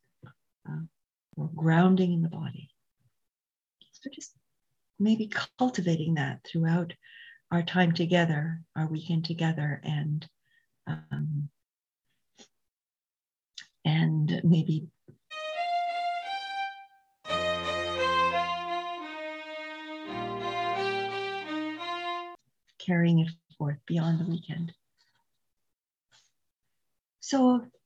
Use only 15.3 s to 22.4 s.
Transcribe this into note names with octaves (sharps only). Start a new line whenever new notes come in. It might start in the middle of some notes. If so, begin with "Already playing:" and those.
Already playing: D#5
F5
F5
G5
F2 F3 D#5
D#5
C5
F4
F4
D#4
A#1 A#2 G3 F4
F4
G4
G4
D#4
F4